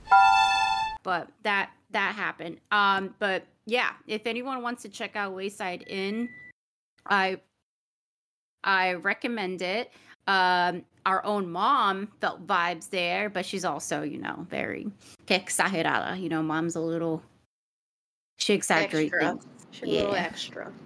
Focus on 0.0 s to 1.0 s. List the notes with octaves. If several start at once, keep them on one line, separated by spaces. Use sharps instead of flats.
G5 A5 B5 F6